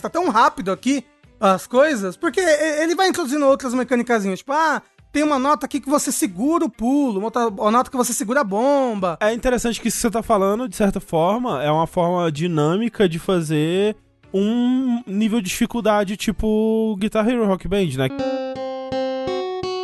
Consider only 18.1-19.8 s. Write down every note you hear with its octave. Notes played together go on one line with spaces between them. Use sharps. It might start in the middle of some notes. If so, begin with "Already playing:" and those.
Already playing: C#4
C4
C4
C4
F#4
F#4